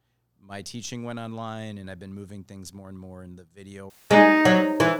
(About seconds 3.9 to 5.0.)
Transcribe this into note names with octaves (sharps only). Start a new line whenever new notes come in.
G#3 D#4
F#3
E3